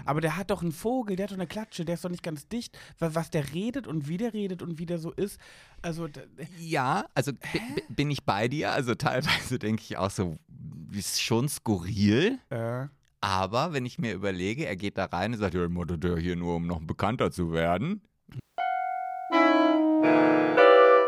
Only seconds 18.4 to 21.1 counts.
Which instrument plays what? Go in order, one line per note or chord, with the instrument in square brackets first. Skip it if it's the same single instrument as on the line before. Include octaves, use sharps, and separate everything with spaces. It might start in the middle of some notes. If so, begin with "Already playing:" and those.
[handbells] F5 F#5
[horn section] C#4 E4 [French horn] D#4
[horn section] A#2 D3 E3
[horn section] E4 G4 D5 [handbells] B4 C#5 F5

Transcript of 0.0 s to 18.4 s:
Aber der hat doch einen Vogel, der hat doch eine Klatsche, der ist doch nicht ganz dicht. Was, was der redet und wie der redet und wie der so ist. Also, Ja, also bin ich bei dir. Also teilweise denke ich auch so, ist schon skurril. äh, Aber wenn ich mir überlege, er geht da rein und sagt, ja, ich ja hier nur, um noch bekannter zu werden,